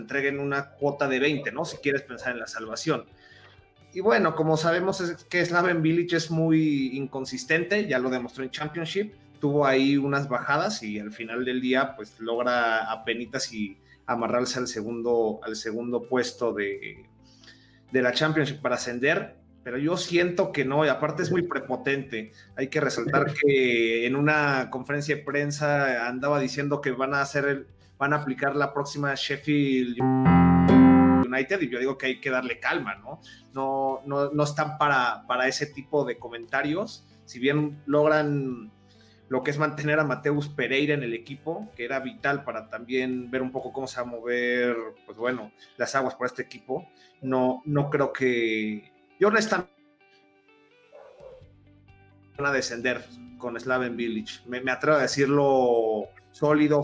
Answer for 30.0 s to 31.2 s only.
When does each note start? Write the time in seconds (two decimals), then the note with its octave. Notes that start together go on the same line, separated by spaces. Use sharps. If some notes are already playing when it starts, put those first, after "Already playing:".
Already playing: C3
30.25 F2
30.68 G3 C4